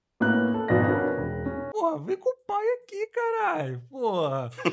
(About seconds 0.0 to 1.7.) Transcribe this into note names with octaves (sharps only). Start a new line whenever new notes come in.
A2 A#3 B3 C#4 A#5 F#6
A4
G#1 F2 B2 F#4 D5 A#6
C#4 D4 F#4 A#4 B4
E1
C#4